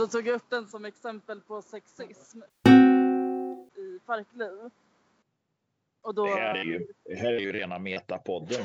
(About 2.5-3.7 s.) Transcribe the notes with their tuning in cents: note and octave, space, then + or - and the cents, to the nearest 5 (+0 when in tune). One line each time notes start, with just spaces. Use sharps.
C4 +0 F#4 +0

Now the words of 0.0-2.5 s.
då tog jag upp den som exempel på sexism